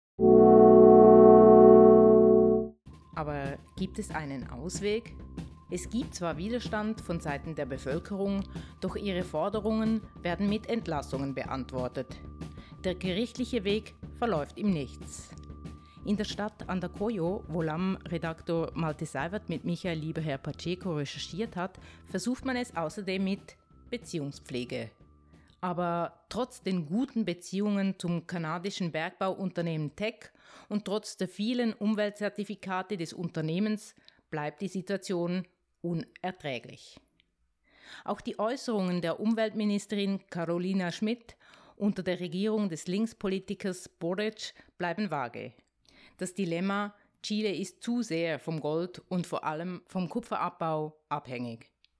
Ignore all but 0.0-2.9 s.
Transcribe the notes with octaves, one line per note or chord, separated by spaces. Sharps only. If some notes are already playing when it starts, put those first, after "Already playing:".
B1 A3 F#4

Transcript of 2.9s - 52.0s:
Aber gibt es einen Ausweg? Es gibt zwar Widerstand von Seiten der Bevölkerung, doch ihre Forderungen werden mit Entlassungen beantwortet. Der gerichtliche Weg verläuft im Nichts. In der Stadt Andacoyo, wo LAM-Redaktor Malte Seiwert mit Michael Lieberherr Pacheco recherchiert hat, versucht man es außerdem mit Beziehungspflege. Aber trotz den guten Beziehungen zum kanadischen Bergbauunternehmen Tech und trotz der vielen Umweltzertifikate des Unternehmens bleibt die Situation unerträglich. Auch die Äußerungen der Umweltministerin Carolina Schmidt unter der Regierung des Linkspolitikers Boric bleiben vage. Das Dilemma Chile ist zu sehr vom Gold und vor allem vom Kupferabbau abhängig.